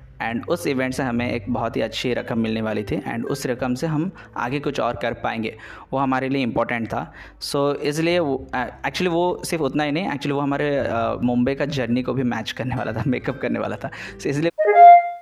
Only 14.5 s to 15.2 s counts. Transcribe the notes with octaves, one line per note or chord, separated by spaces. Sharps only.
D#5
G#4
F5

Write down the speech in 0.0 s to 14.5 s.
एंड उस इवेंट से हमें एक बहुत ही अच्छी रकम मिलने वाली थी एंड उस रकम से हम आगे कुछ और कर पाएँगे। वो हमारे लिए इम्पोर्टेंट था। सो so, इसलिए एक्चुअली वो वो सिर्फ़ उतना ही नहीं एक्चुअली वो हमारे मुंबई का जर्नी को भी मैच करने वाला था मेकअप करने वाला था। सो इसलिए